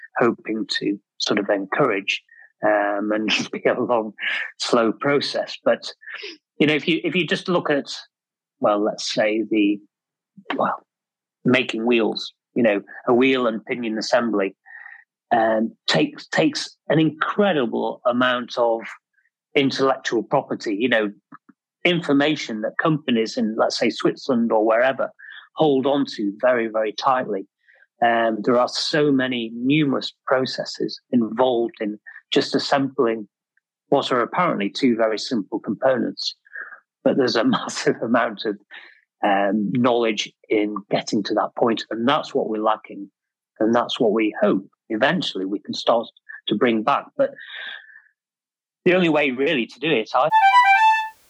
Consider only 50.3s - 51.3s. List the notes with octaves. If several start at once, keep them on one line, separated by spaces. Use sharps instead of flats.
A5
G5
B5
G5
A5